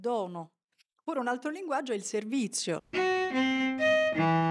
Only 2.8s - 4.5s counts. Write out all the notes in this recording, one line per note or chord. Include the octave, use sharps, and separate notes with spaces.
F#4
C4
D#5
E3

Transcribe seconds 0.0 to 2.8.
dono, Oppure un altro linguaggio è il servizio,